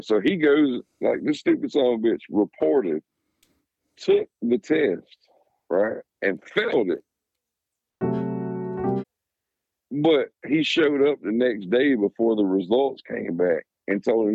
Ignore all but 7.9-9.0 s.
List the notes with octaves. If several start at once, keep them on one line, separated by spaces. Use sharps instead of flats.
C3 F#3 A3 F#4
F#4
C3 G3 A#3 G4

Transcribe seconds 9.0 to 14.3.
But he showed up the next day before the results came back and told him